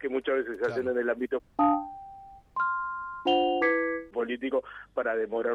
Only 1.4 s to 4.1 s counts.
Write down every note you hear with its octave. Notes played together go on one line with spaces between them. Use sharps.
D4 F5 A5 D#6
G5
C6 F6
D4 F4 C5 F#5 F7 G7
E4 B4 D6 G#6 B6 C#7